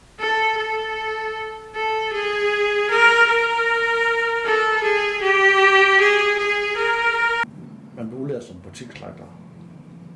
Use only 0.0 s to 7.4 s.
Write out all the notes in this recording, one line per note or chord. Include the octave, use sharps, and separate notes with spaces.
A4
A4
A4
G#4
A#4
A#4
A4
G#4
G4
G#4
G#4
A#4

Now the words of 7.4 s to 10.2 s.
man blev udlært som butikslagter.